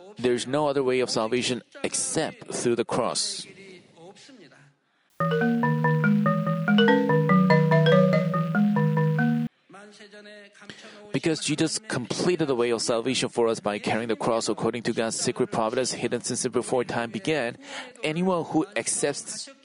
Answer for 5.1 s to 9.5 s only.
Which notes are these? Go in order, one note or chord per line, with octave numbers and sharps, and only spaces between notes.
E3
A#4
A#3
D#3
D#3
G#3
E3
E3
G#3
A#4
C#4 B4
D#3
F#3
D#3 D#5
D#3 E5
B4
F#3 C#5
E3 D#5
E3
G#3
D#3
D#3
A#3